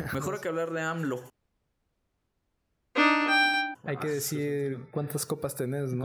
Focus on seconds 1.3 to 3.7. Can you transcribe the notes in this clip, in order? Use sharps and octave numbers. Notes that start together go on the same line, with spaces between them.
D4 D#4
G5